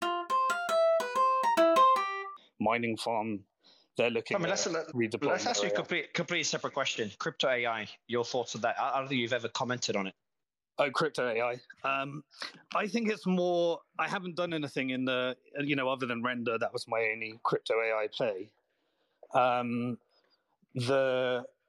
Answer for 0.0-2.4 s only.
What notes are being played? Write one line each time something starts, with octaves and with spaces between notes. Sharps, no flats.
F4
C5
F5
E5
B4
C5
A#5
E4
C5
G4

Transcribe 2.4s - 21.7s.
mining farm, they're looking I mean, let's, let, redeploying. let's ask you a complete, complete separate question. Crypto AI, your thoughts on that? I I don't think you've ever commented on it. Oh, crypto AI. Um, I think it's more. I haven't done anything in the, you know, other than render. That was my only crypto AI play. Um, the